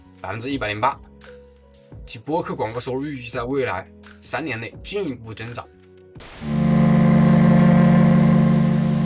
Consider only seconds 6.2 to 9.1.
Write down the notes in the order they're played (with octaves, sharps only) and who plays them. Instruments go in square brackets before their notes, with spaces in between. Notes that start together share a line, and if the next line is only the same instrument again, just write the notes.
[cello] D2 F3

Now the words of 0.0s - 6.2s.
百分之一百零八。其播客广告收入预计在未来三年内进一步增长，